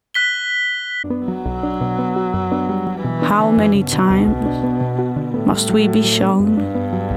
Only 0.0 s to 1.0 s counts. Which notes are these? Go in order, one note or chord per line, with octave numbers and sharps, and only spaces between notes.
F#6 B6 G7